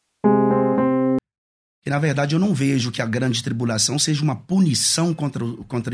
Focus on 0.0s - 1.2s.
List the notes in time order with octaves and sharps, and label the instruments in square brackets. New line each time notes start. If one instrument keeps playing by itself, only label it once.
[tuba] C3 [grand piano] G#3
[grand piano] C4
[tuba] C3 [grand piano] C4